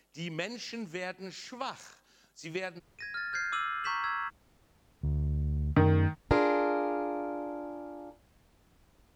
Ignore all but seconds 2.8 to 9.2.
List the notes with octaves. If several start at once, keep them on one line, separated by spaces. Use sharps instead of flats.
G#6 A#6 D#7
F6 A6
F6 G6 G#6 C7
D6 E6 D#7 F#7
A#5 C#6 G6 B6 E7 F#7
E6 G#6
D2
F#2 D#3 A3
D4 F4 G#4 A#4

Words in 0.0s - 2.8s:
Die Menschen werden schwach. Sie werden